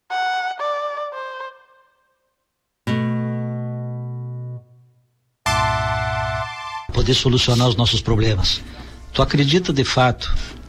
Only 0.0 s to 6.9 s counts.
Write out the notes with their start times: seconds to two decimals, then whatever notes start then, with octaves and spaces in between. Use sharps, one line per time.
0.11 F#5
0.61 D5
1.14 C5
2.87 B2 A3
5.46 C2 G2 A#2 E5 F#5 A5 C6 D6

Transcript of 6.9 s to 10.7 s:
poder solucionar os nossos problemas. Tu acredita de fato